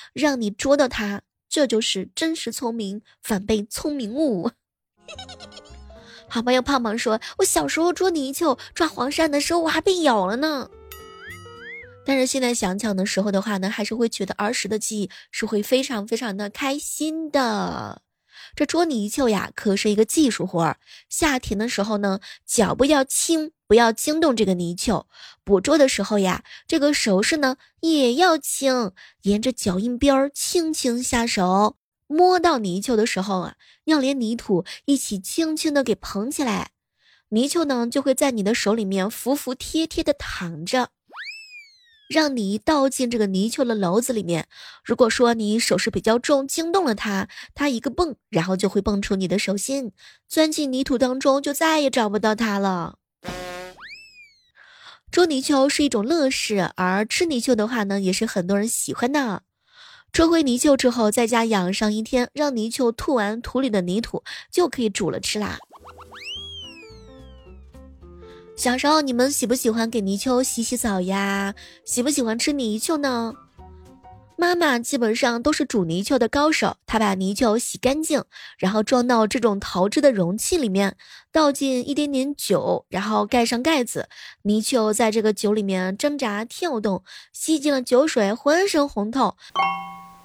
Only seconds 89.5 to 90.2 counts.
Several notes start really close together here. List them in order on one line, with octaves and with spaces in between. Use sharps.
C#6 G5 B5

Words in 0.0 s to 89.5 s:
让你捉到它。这就是真实聪明反被聪明误。好朋友胖胖说：“我小时候捉泥鳅、抓黄鳝的时候，我还被咬了呢。”但是现在想想的时候的话呢，还是会觉得儿时的记忆是会非常非常的开心的。这捉泥鳅呀，可是一个技术活儿。下田的时候呢，脚步要轻，不要惊动这个泥鳅；捕捉的时候呀，这个手势呢也要轻，沿着脚印边儿轻轻下手。摸到泥鳅的时候啊，要连泥土一起轻轻的给捧起来，泥鳅呢就会在你的手里面服服帖帖的躺着。让你倒进这个泥鳅的篓子里面。如果说你手势比较重，惊动了它，它一个蹦，然后就会蹦出你的手心，钻进泥土当中，就再也找不到它了。捉泥鳅是一种乐事，而吃泥鳅的话呢，也是很多人喜欢的。捉回泥鳅之后，在家养上一天，让泥鳅吐完土里的泥土，就可以煮了吃啦。小时候你们喜不喜欢给泥鳅洗洗澡呀？喜不喜欢吃泥鳅呢？妈妈基本上都是煮泥鳅的高手。她把泥鳅洗干净，然后装到这种陶制的容器里面，倒进一点点酒，然后盖上盖子。泥鳅在这个酒里面挣扎跳动，吸进了酒水，浑身红透。